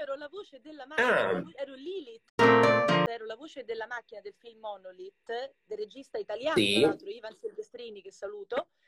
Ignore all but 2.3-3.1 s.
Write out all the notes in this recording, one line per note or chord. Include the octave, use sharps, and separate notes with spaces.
A#2 A3 C4 A#4
D5
D3 F3 A#3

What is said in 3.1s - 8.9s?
ero la voce della macchina del film Monolith, del regista italiano, tra sì, l'altro, Ivan Silvestrini, che saluto.